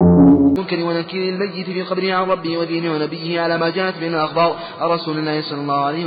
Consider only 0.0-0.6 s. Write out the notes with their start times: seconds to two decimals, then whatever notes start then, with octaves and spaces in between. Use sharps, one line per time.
0.01 F2
0.17 C#3
0.33 C#3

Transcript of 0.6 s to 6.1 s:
منكر ونكير الميت في قبره عن ربه ودينه ونبيه على ما جاءت به الأخبار. عن رسول الله صلى الله عليه